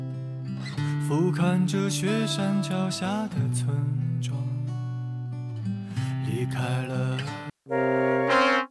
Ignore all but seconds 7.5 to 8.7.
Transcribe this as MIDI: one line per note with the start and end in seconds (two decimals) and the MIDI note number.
7.69 8.33 48
7.69 8.58 70
7.69 8.58 73
7.69 8.58 77
8.28 8.60 60
8.28 8.60 61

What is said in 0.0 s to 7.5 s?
看着雪山脚下的村庄，离开了